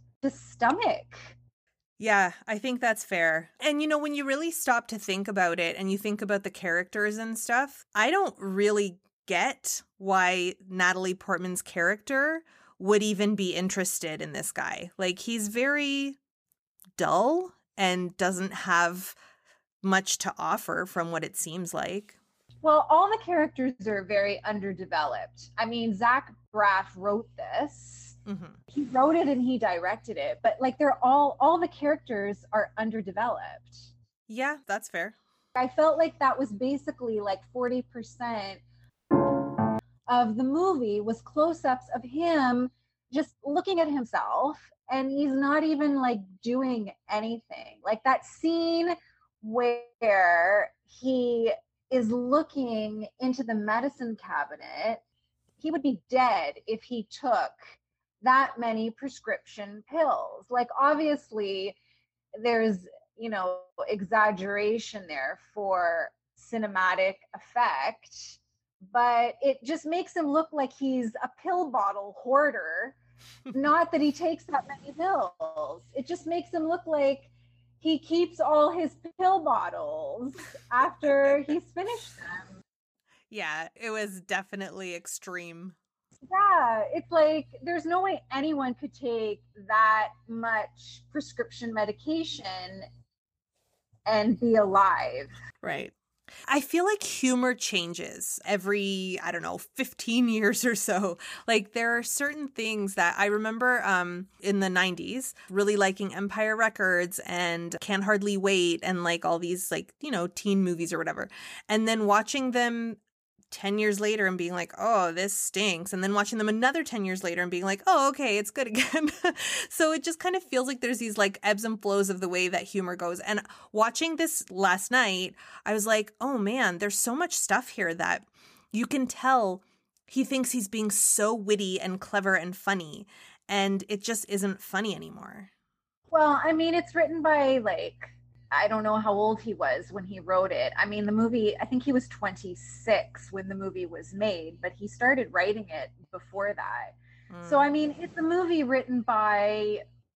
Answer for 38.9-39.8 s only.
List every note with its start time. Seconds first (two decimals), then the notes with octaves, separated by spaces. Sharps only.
39.11 C#2 C#3 A3 C#4 F4
39.58 A2 A3